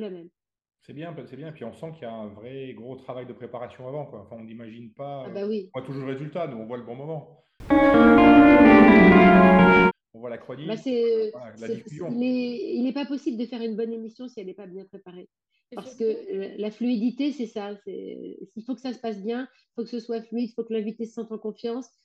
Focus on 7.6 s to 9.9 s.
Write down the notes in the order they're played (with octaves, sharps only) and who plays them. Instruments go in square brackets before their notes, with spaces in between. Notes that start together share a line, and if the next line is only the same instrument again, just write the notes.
[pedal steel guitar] C#4 [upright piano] D#4
[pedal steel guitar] A#3 [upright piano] D#4
[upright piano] D#4
[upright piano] D4 [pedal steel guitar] F4
[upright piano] C#4
[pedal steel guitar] D4
[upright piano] B3
A#3
[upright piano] A3 [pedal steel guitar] G4
[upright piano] G#3
[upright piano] G3 [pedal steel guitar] E4
[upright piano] F#3
[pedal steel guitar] F4
C#4
[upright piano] F#3 [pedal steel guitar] A#4